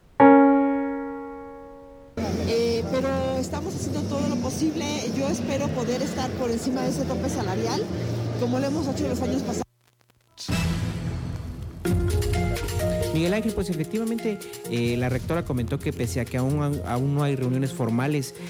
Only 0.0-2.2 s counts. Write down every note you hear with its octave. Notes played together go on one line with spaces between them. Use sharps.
C#4 A#4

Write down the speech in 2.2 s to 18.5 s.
eh, pero estamos haciendo todo lo posible. Yo espero poder estar por encima de ese tope salarial, como lo hemos hecho en los años pasados. Miguel Ángel, pues efectivamente eh, la rectora comentó que pese a que aún, aún no hay reuniones formales